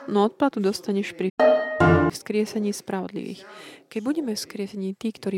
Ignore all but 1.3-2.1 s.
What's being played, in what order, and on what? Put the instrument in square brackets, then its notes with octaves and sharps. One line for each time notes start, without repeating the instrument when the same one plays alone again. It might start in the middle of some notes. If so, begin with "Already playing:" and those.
[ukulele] D#5
[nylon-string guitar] D3 E3 [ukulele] F4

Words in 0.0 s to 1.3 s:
no odplatu dostaneš pri